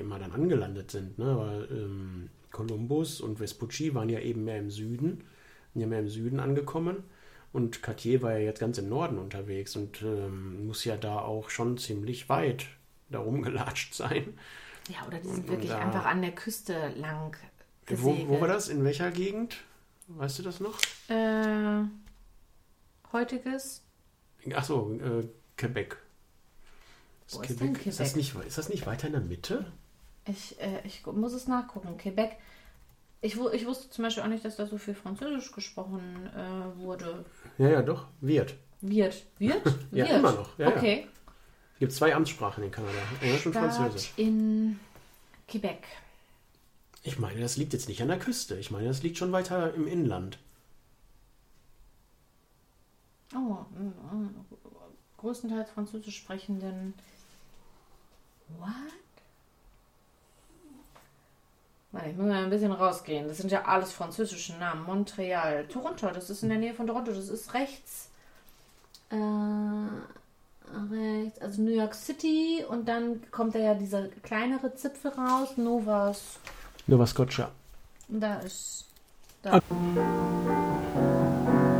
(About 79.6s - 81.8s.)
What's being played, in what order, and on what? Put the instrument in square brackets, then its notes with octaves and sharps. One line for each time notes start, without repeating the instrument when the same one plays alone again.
[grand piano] F3
A#3 D4 G4
F3
A#3 D4 G4
D2
C#3 F#3 B3 E4
D2
C#3 F#3 B3 E4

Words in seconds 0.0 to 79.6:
immer dann angelandet sind, ne? aber ähm, und Vespucci waren ja eben mehr im Süden, sind ja mehr im Süden angekommen. Und Cartier war ja jetzt ganz im Norden unterwegs und ähm, muss ja da auch schon ziemlich weit darum gelatscht sein. Ja, oder die sind Und wirklich da- einfach an der Küste lang Wo, gesegelt. wo war das? In welcher Gegend? Weißt du das noch? Äh, heutiges? Ach so, äh, Quebec. Wo ist denn Ist das, Quebec? nicht, ist das nicht weiter in der Mitte? Ich, äh, ich muss es nachgucken. Quebec. Ich, ich wusste zum Beispiel auch nicht, dass da so viel Französisch gesprochen äh, wurde. Ja, ja, doch. Wird. Wird? Wird? Ja, Wird. immer noch. Ja, ja. okay. Es gibt zwei Amtssprachen in Kanada. Englisch und Französisch. In Quebec. Ich meine, das liegt jetzt nicht an der Küste. Ich meine, das liegt schon weiter im Inland. Oh, mm, mm, größtenteils französisch sprechenden. What? Warte, ich muss mal ein bisschen rausgehen. Das sind ja alles französische Namen. Montreal, Toronto, das ist in der Nähe von Toronto, das ist rechts. Äh, rechts, also New York City und dann kommt da ja dieser kleinere Zipfel raus, Novas. Nova Scotia. Und da ist. Ah,